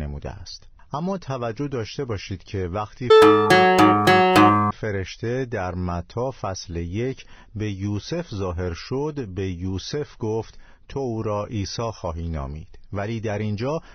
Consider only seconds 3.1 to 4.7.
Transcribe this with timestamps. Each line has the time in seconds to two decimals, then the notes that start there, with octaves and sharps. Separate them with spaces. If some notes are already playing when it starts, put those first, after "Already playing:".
Already playing: A4
3.22 G#2
3.50 F#3
3.78 G#2
4.07 F#3
4.36 G#2